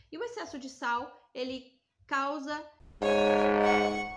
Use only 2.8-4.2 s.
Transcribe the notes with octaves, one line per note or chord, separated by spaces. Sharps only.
G#2 C#5 G#5
F#5 C#6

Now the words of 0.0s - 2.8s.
E o excesso de sal, ele causa